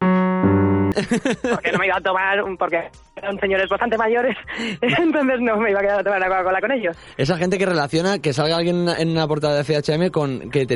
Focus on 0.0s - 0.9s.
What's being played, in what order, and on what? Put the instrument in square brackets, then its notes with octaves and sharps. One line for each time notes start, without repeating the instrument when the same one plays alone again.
[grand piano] F#3
G2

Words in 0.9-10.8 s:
Porque, porque no me iba a tomar, porque eran señores bastante mayores, entonces no me iba a quedar a tomar una Coca-Cola con ellos. Esa gente que relaciona que salga alguien en una portada de FHM con que te